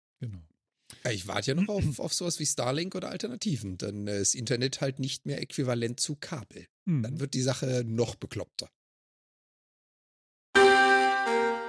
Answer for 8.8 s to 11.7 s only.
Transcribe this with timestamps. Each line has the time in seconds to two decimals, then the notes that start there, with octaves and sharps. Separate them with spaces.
10.55 C4 G4
11.26 A#3